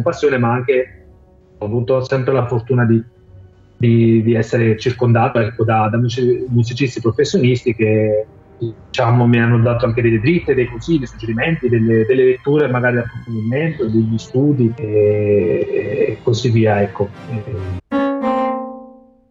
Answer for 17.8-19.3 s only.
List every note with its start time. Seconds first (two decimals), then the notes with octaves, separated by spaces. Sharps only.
17.91 B3 C#4
18.21 A#3 C4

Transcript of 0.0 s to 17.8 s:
passione, ma anche ho avuto sempre la fortuna di, di, di essere circondato ecco, da, da musicisti professionisti che diciamo, mi hanno dato anche delle dritte, dei consigli, dei suggerimenti, delle, delle letture magari di approfondimento, degli studi e, e così via. Ecco.